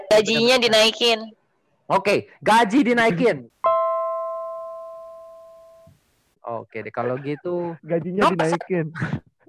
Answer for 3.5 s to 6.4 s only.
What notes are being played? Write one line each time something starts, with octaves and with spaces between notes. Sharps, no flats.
E5 C6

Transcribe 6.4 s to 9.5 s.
Oke deh kalau gitu, Gajinya Nope. dinaikin.